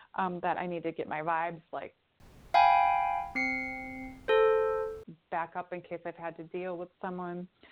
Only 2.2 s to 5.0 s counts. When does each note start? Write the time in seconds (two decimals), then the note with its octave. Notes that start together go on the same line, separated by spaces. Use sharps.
2.54 F5 G5 G#5 B5
3.35 C4 C7 C#7
4.28 A4 C5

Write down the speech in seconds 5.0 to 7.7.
back up in case I've had to deal with someone.